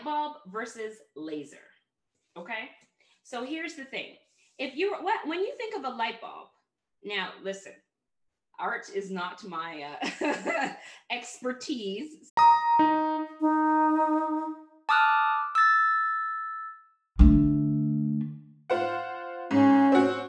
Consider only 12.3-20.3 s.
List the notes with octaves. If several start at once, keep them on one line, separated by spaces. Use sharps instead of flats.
A#5 D#6
D#4
D#4
A5 D6 D#6 F6 F#6
E6 A6
D3 A3
F4 C5 F#5
G#2 C#4
C4 F#4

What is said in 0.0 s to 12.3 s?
bulb versus laser. Okay. So here's the thing. If you what when you think of a light bulb, now listen, art is not my uh, expertise,